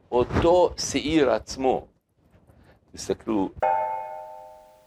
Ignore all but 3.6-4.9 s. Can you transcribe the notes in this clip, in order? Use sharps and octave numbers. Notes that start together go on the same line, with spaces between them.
C5 D#5 G5 A5